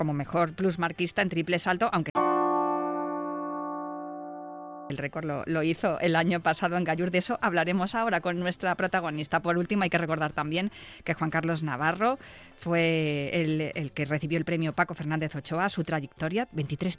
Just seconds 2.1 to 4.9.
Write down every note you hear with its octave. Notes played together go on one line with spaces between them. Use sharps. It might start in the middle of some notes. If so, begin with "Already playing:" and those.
F3 D4 F#4